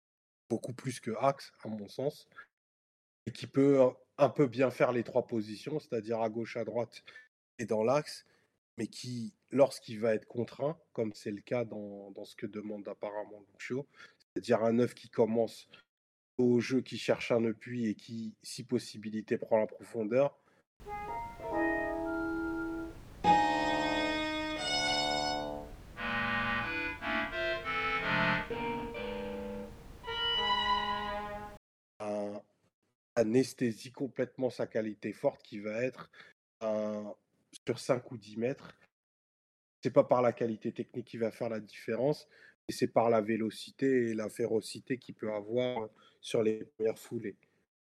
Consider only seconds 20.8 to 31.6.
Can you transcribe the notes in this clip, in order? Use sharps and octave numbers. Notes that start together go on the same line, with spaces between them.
G#4
F5 A#5
A#4 D5 E5
D4 E4 G#4 D#5
F6
D2 D#4 G#5
D2 F#5
A#2 E3 G#3 A#3
D4 E4 B4
A3 A#3 C#4 D4 E4
F4 A#4 C5 E5
E3 C4 A4
C3 F3 G#3 A3 D4 A#4
B2 D3 A#3 A#4
G#3 B4 D5
A#4 B5
G#3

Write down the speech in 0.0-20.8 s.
beaucoup plus que axe, à mon sens, et qui peut un peu bien faire les trois positions, c'est-à-dire à gauche, à droite et dans l'axe, mais qui, lorsqu'il va être contraint, comme c'est le cas dans, dans, ce que demande apparemment Lucio, c'est-à-dire un neuf qui commence au jeu, qui cherche un appui et qui, si possibilité, prend la profondeur,